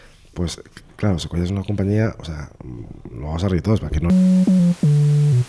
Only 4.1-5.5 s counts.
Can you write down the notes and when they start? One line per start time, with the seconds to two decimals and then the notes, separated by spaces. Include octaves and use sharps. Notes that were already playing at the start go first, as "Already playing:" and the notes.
Already playing: F#3
4.47 F#3
4.59 F3
4.83 D3
5.32 B2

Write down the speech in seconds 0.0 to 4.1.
pues claro, Sequoia es una compañía, o sea, mm, lo vamos a reír todos, porque no